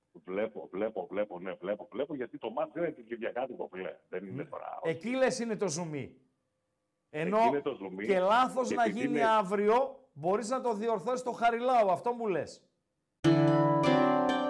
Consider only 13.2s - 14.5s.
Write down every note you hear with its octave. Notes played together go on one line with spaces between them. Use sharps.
D3 E3
B5
F#3 C4 D4 D5
D5 G5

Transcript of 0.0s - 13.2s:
Βλέπω, βλέπω, βλέπω, ναι, βλέπω, βλέπω, γιατί το μάτι δεν είναι την Κυριακάτικο, φίλε. Δεν είναι τώρα. Εκεί λες είναι το ζουμί. Ενώ Εκεί είναι το ζουμί. και λάθος Και να επειδή γίνει είναι- αύριο, μπορείς να το διορθώσεις το Χαριλάου. Αυτό μου λες.